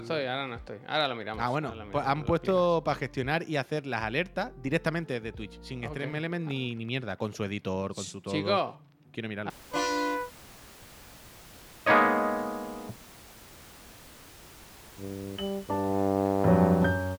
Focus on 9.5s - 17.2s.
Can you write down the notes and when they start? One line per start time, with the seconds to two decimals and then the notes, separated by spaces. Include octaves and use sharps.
9.73 D4 F4 B4
11.86 G#3 A#3 B3 D#4 C#5 D#5
14.99 G2
15.38 G3 F#7
15.70 G2 D4 A5
16.44 F2 F#3
16.82 F#2 G6